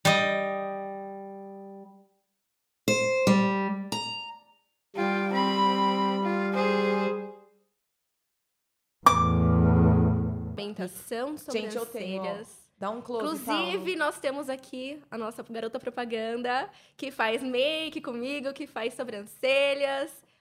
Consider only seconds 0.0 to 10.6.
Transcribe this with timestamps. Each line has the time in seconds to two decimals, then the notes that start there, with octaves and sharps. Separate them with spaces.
0.05 G3 D#5
2.88 C5
3.27 G3
3.92 A#5
4.96 G3 F4 G5
5.33 C4 B5
6.23 F4
6.54 G#4 C5
9.06 E2 A2 D6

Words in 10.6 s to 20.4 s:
Micropigmentação, Gente, eu tenho, sobrancelhas. Dá um close. Inclusive, nós temos aqui a nossa garota propaganda, que faz make comigo, que faz sobrancelhas.